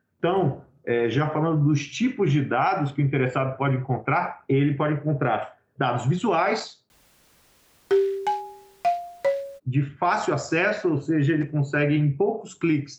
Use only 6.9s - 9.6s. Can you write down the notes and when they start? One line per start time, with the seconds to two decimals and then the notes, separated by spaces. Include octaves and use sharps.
7.91 G4
8.27 G#5
8.85 F5
9.25 C#5